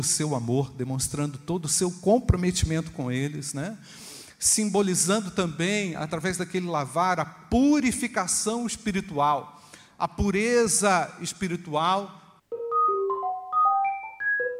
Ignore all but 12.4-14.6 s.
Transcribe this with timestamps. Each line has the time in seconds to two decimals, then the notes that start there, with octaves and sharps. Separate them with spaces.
12.52 A#4
12.72 D#6
12.88 G4
13.10 C6
13.23 F#5
13.53 D#6
13.65 G5
13.85 D7
14.03 A5
14.20 G#6
14.40 B4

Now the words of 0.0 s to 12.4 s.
o seu amor, demonstrando todo o seu comprometimento com eles, né? Simbolizando também, através daquele lavar, a purificação espiritual, a pureza espiritual